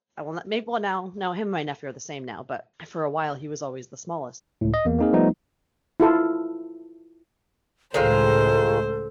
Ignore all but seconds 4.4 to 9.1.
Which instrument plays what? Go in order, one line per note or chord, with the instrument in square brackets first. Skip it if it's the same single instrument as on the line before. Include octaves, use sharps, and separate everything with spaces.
[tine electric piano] C#2 A2
D#5
E2 A#3
A#3 C4 D#4 G#4 A#4
F3 G3 A3 B3 D#4
[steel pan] E4 F4 A4
[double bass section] C#2 A2 [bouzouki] D#3 G#3 F4 [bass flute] A4 [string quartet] C5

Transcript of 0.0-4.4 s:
I will not, maybe well now now him and my nephew are the same now, but for a while he was always the smallest.